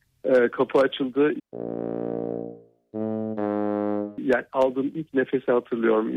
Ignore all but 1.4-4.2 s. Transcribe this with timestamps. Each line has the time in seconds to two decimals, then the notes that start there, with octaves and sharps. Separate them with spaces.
1.53 A#1
2.94 A2
3.37 G#2